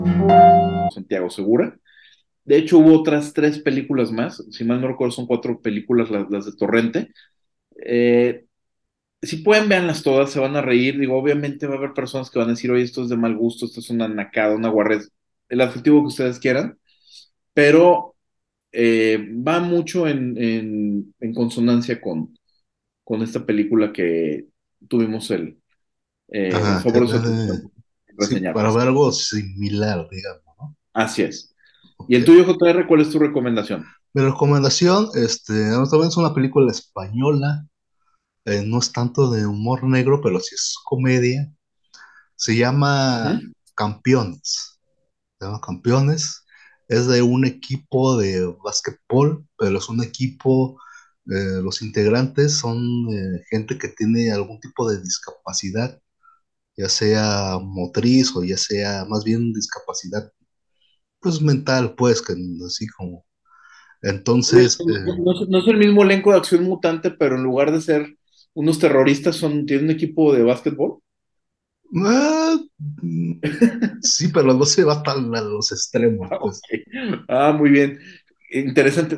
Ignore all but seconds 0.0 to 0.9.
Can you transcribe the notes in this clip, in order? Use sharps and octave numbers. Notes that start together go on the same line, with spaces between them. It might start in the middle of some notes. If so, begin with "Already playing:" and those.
Already playing: F#2 F3
G3
F5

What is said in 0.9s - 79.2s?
Santiago Segura. De hecho, hubo otras tres películas más, si mal no recuerdo, son cuatro películas las, de Torrente. Eh, si pueden, verlas todas, se van a reír. Digo, obviamente va a haber personas que van a decir, oye, esto es de mal gusto, esto es una nacada, una guarrez, el adjetivo que ustedes quieran pero eh, va mucho en, consonancia con, con esta película que tuvimos el eh, para ver algo similar, digamos, ¿no? Así es. ¿Y el tuyo, JR, cuál es tu recomendación? Mi recomendación, este, también es una película española, eh, no es tanto de humor negro, pero sí es comedia. Se llama Campeones. Se llama Campeones es de un equipo de básquetbol, pero es un equipo, eh, los integrantes son eh, gente que tiene algún tipo de discapacidad, ya sea motriz o ya sea más bien discapacidad, pues mental, pues, que así como. Entonces. No, no, es el mismo elenco de acción mutante, pero en lugar de ser unos terroristas, son, tienen un equipo de básquetbol. Ah, sí, pero no se va hasta a los extremos. Ah, pues. ah, muy bien. Interesante.